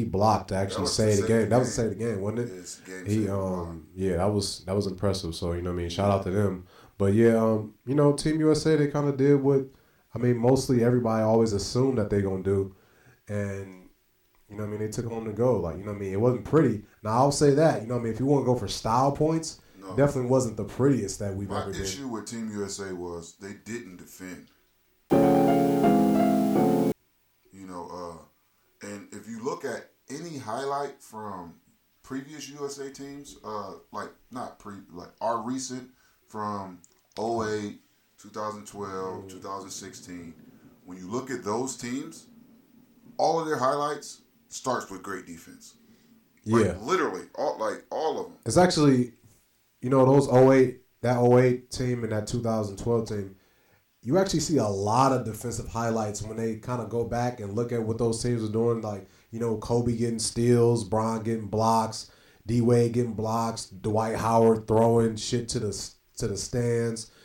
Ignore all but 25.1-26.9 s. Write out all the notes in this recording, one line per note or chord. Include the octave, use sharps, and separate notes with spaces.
C#3 F3 A3 C#4 G5
F#5
G5
F5
G#2 E3 G#3 C4 F5
E5
F5
C#3 F3 A3 C4 F#5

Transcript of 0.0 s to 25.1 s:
block to actually save the save game. That was game. save the game, wasn't it? Game He um yeah, that was that was impressive. So you know what I mean. Shout out to them. But yeah, um you know Team USA they kind of did what I mean. Mostly everybody always assumed that they're gonna do, and you know what I mean. They took home the goal. Like you know what I mean. It wasn't pretty. Now I'll say that you know what I mean. If you want to go for style points, No. definitely wasn't the prettiest that we've My ever been. issue with Team USA was they didn't defend.